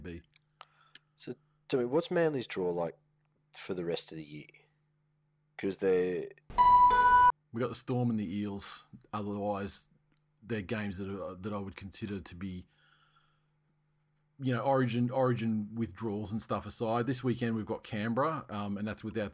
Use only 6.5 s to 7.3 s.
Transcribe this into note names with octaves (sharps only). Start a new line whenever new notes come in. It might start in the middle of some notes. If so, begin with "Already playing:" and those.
B5
B4